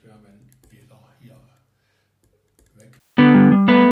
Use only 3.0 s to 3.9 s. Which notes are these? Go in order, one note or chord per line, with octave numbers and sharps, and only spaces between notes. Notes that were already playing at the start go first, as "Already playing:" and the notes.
D3 B3 B4
G3
G3
A3 B3 B4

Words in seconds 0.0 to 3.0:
wäre, wenn jeder hier weg,